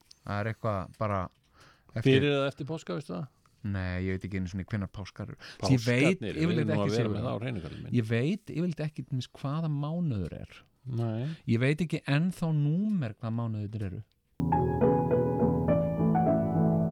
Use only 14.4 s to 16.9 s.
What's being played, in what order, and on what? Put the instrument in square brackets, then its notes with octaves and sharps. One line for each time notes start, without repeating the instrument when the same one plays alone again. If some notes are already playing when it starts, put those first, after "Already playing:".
Already playing: [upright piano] E1 E2 C#3
E1 G#5
E2 C#3 B4
E1 B4
E2 C#3 B4
A1 D5
A2 E3 A3
F#5
A1 E5
A2 E3 A3